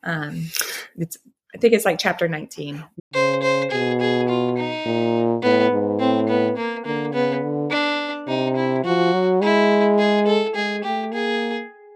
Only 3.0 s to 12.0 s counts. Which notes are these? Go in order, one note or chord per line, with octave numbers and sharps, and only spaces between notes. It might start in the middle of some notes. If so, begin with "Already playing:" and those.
C#3 C5
C5
B2 G#4
G#4
F4
D#4
A#2
A2 B3
G#2
A2 C4
B3
A#3
D3 A#3
C#3 B3
D3
D4
C3 D#4
E4
F3 F#4
F#3
G#3 E4
G#4
A4
G#3 G#4
A3 G4
A#3 G#4